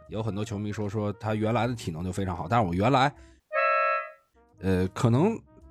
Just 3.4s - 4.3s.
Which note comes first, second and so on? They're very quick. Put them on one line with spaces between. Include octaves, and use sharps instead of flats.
D#5 C#5 E5